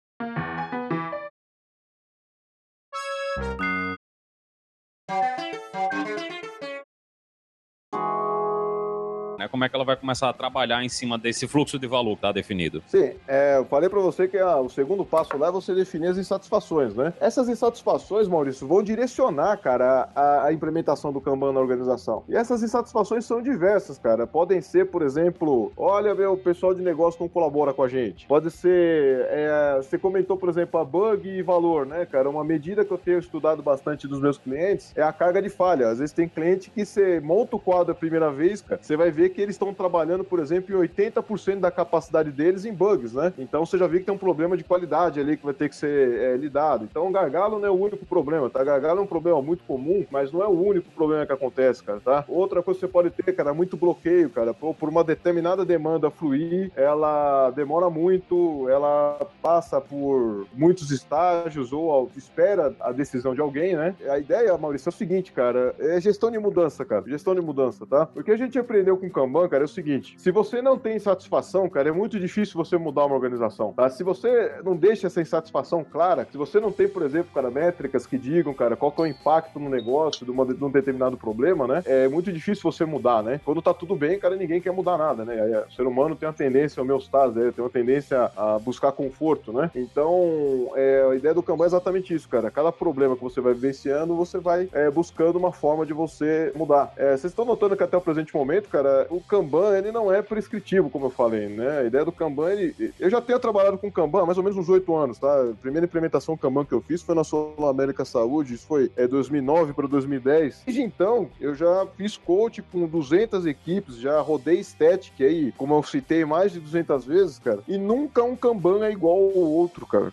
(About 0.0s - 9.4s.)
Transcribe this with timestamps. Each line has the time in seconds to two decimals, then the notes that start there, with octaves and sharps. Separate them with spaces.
0.20 A#3
0.36 E2
0.58 G#5
0.72 B3
0.90 E3
1.12 D5
2.92 C#5 E6 G#6
3.36 C2 A#4
3.59 F#2 D#6 F#6 C7
5.09 F#3
5.22 B3
5.38 E4
5.53 A4
5.73 F#3
5.91 F#2
6.05 G#3
6.17 E4
6.30 F4
6.43 A4
6.61 C#4
7.93 E3 G#3 F#4 G#4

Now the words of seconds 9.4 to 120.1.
né? Como é que ela vai começar a trabalhar em cima desse fluxo de valor que está definido. Sim, é, eu falei para você que ah, o segundo passo lá é você definir as insatisfações, né? Essas insatisfações, Maurício, vão direcionar, cara, a, a implementação do Kanban na organização. E essas insatisfações são diversas, cara. Podem ser, por exemplo, olha, meu, o pessoal de negócio não colabora com a gente. Pode ser, é, você comentou, por exemplo, a bug e valor, né, cara? Uma medida que eu tenho estudado bastante dos meus clientes é a carga de falha. Às vezes tem cliente que você monta o quadro a primeira vez, cara, você vai ver que eles estão trabalhando, por exemplo, em 80% da capacidade deles em bugs, né? Então você já viu que tem um problema de qualidade ali que vai ter que ser é, lidado. Então, gargalo não é o único problema, tá? Gargalo é um problema muito comum, mas não é o único problema que acontece, cara, tá? Outra coisa que você pode ter, cara, é muito bloqueio, cara. Por, por uma determinada demanda fluir, ela demora muito, ela passa por muitos estágios ou espera a decisão de alguém, né? A ideia, Maurício, é o seguinte, cara, é gestão de mudança, cara. Gestão de mudança, tá? O que a gente aprendeu com o Kanban, cara, é o seguinte: se você não tem satisfação, cara, é muito difícil você mudar uma organização, tá? Se você não deixa essa insatisfação clara, se você não tem, por exemplo, cara, métricas que digam, cara, qual que é o impacto no negócio de, uma, de um determinado problema, né? É muito difícil você mudar, né? Quando tá tudo bem, cara, ninguém quer mudar nada, né? O ser humano tem uma tendência, homeostase, né? tem uma tendência a buscar conforto, né? Então, é, a ideia do Kanban é exatamente isso, cara. Cada problema que você vai vivenciando, você vai é, buscando uma forma de você mudar. É, vocês estão notando que até o presente momento, cara, o Kanban, ele não é prescritivo, como eu falei, né? A ideia do Kanban, ele... eu já tenho trabalhado com Kanban mais ou menos uns oito anos, tá? A primeira implementação Kanban que eu fiz foi na Sul América Saúde, isso foi é, 2009 para 2010. Desde então, eu já fiz coach com 200 equipes, já rodei static aí, como eu citei mais de 200 vezes, cara, e nunca um Kanban é igual ao outro, cara,